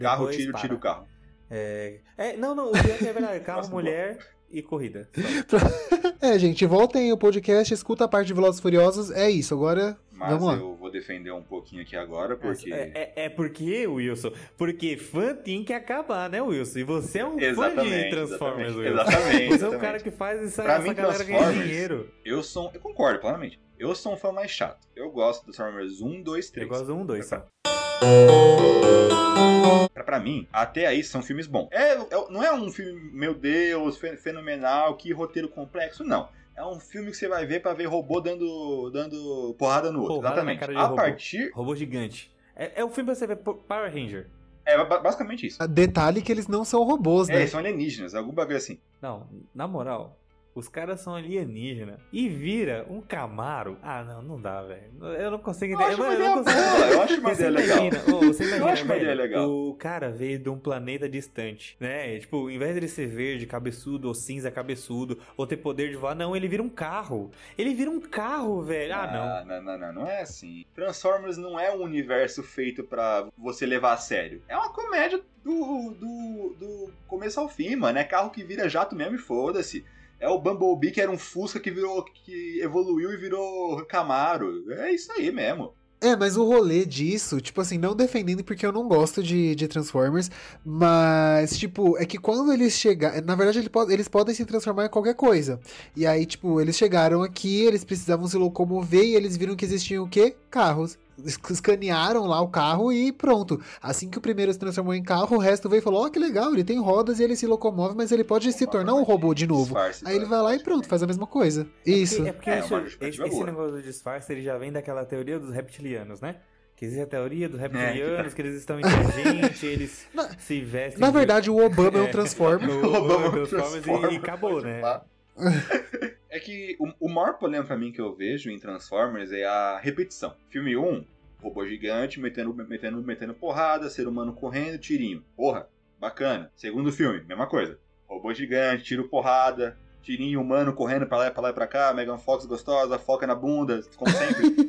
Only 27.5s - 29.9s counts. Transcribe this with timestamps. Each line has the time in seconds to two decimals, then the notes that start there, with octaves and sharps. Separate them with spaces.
27.65 D4
28.02 B2
28.28 D#3
28.58 C#2
28.83 G#2
29.10 E4
29.36 G3
29.64 F#3